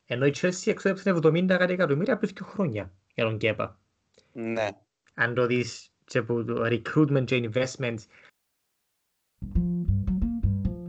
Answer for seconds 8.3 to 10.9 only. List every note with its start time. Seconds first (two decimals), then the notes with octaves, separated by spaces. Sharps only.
9.42 G1
9.55 F3
9.88 G2
10.07 F#3
10.22 A#3
10.43 G2
10.65 F3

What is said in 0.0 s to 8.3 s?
Ενώ η Chelsea εξόδεψε 70 εκατομμύρια πριν 2 χρόνια για τον Κέπα. Ναι. Αν το δεις και από recruitment και investments